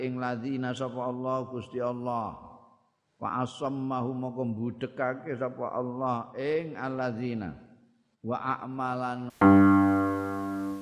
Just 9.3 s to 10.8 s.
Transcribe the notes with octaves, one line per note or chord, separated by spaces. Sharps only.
G2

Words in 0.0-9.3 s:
ing ladzina sapa Allah Gusti Allah fa asammahu moko budekake sapa Allah ing allazina. Wa a'malan